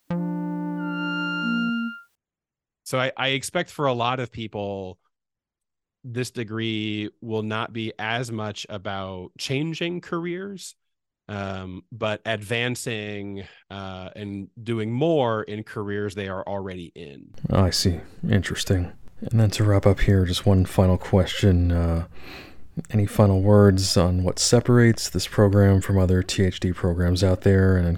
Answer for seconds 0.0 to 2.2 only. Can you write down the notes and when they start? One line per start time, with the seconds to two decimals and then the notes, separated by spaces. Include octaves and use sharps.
0.10 F3 D4
0.79 F6
1.42 A#3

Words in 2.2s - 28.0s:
so I, I expect for a lot of people this degree will not be as much about changing careers um, but advancing uh, and doing more in careers they are already in. Oh, I see. Interesting. And then to wrap up here, just one final question. Uh, any final words on what separates this program from other THD programs out there and